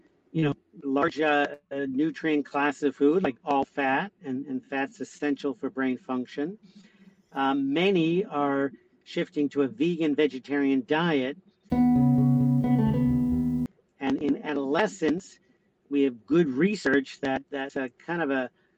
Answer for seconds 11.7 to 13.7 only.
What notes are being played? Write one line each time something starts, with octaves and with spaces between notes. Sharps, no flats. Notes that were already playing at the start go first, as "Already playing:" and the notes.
D#2 B3
C#3
C#3
C#3
C#3 B3
A3
D#2
B3
D#2
D#2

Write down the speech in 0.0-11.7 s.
you know, large uh, nutrient class of food like all fat, and, and fat's essential for brain function. Um, many are shifting to a vegan vegetarian diet,